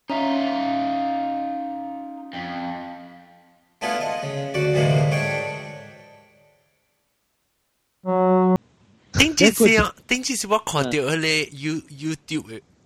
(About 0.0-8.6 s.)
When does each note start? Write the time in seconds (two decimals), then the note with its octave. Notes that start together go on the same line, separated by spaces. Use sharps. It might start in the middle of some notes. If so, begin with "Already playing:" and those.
0.10 C#4 D#4 F4 E5 A#5
2.33 F2
3.81 A3 B3 D4 E4 F4 G#4
4.01 D#5
4.22 C#3
4.54 D2 F#4 D5
4.74 D2 A2 C3 E3 G#3 A#3
5.11 G#2 D4 C#5 G5
8.06 F#3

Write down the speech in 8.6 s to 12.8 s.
頂次是啊，頂次是我看到迄個 You YouTube